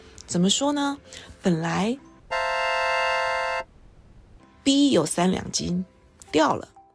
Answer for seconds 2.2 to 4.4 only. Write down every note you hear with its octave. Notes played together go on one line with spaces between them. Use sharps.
C5 E5 F5 A5 A#5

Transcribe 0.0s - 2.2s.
怎么说呢？本来